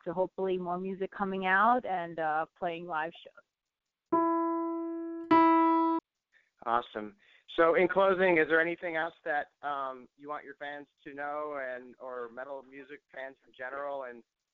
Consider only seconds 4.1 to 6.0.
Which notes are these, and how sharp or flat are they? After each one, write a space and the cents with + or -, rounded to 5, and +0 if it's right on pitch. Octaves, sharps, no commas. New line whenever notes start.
E4 +15
E4 -10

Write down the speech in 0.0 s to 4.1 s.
So hopefully more music coming out and uh playing live shows.